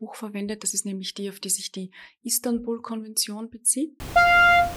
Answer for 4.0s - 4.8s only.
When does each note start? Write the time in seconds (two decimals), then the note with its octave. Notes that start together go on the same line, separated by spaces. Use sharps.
4.16 F5